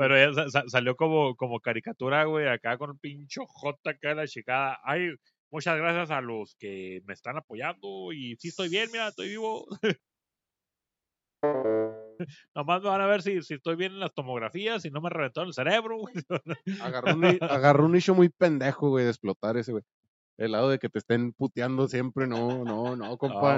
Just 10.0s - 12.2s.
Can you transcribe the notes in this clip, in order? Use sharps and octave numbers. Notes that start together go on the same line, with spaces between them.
D3
C3
A2